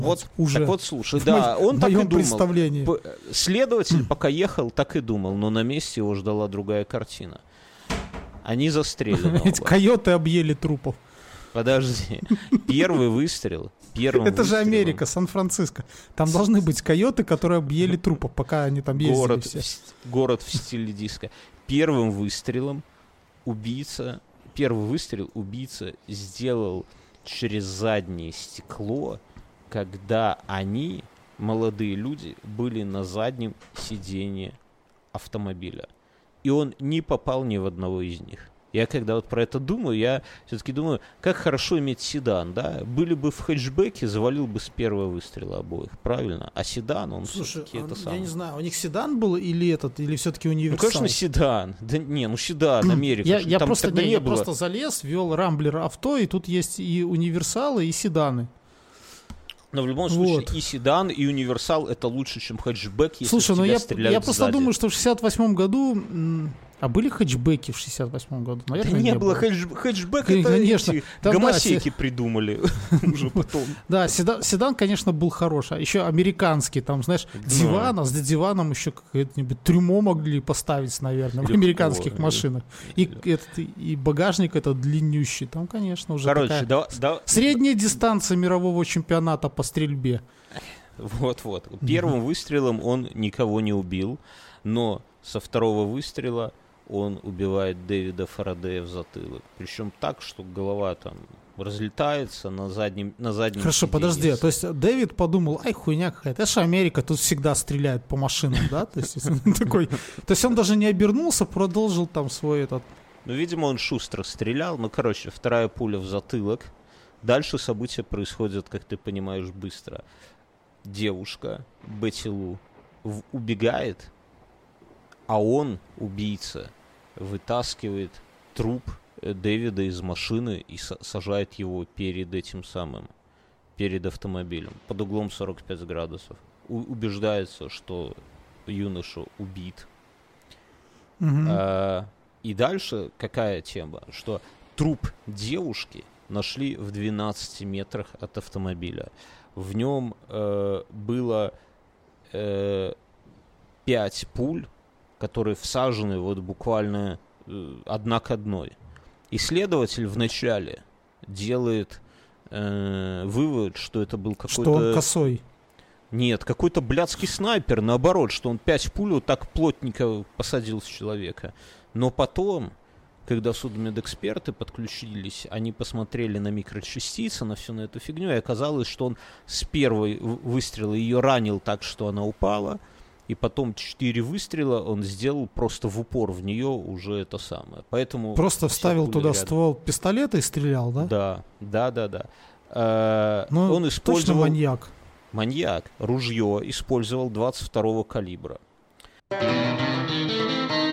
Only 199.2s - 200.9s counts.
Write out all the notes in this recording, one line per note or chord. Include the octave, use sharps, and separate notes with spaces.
G3
A2 F#3
B2 E3
D#3
C3 D#3
E3
D#3
A3
E3
C4
D#3 D#4